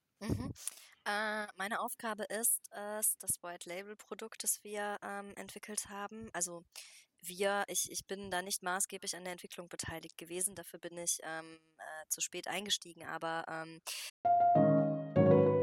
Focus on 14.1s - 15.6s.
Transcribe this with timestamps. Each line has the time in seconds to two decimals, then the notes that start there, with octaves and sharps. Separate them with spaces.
14.25 F5
14.40 F5
14.55 D#3 G#3 C#4 D#5
15.16 G#2 D#3 F#3 C#4 C#5
15.26 C#5
15.31 B4
15.46 B4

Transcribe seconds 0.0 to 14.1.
Mhm. Äh, meine Aufgabe ist es, das White Label Produkt, das wir ähm, entwickelt haben. Also wir, ich, ich bin da nicht maßgeblich an der Entwicklung beteiligt gewesen, dafür bin ich ähm, äh, zu spät eingestiegen, aber ähm,